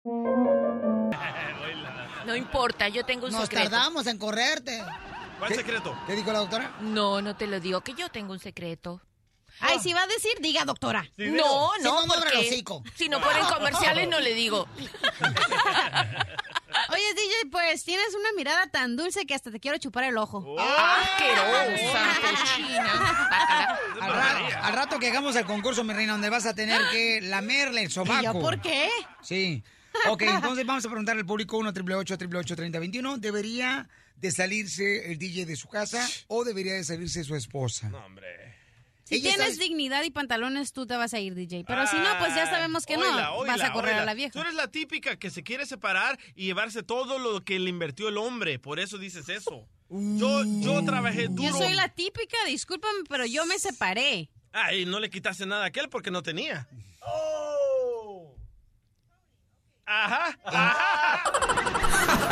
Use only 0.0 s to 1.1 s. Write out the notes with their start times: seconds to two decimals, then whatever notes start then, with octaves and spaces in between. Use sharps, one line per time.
0.05 A#3
0.25 C5
0.34 B3
0.44 A#3 C#5
0.63 D5
0.83 A3 D5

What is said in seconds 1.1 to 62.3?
No importa, yo tengo un Nos secreto. tardamos en correrte. ¿Cuál secreto? ¿Qué dijo la doctora? No, no te lo digo, que yo tengo un secreto. Ay, si va a decir, diga, doctora. No, Si no, no, no abra el porque si no ponen comerciales no le digo. Oye, DJ, pues tienes una mirada tan dulce que hasta te quiero chupar el ojo. Oh. Asquerosa, cochina. Al, ra- al rato que hagamos el concurso, mi reina, donde vas a tener que lamerle el sobaco. ¿Y yo por qué? Sí. Ok, entonces vamos a preguntar al público 1 888 3021 ¿Debería de salirse el DJ de su casa o debería de salirse su esposa? No, hombre. Si Ella tienes está- dignidad y pantalones, tú te vas a ir, DJ. Pero si no, pues ya sabemos que no. Oíla, vas a correr oíla. a la vieja. Tú eres la típica que se quiere separar y llevarse todo lo que le invirtió el hombre. Por eso dices eso. Yo, yo trabajé duro. Yo soy la típica, discúlpame, pero yo me separé. Ay, no le quitaste nada a aquel porque no tenía. Ajá, ajá.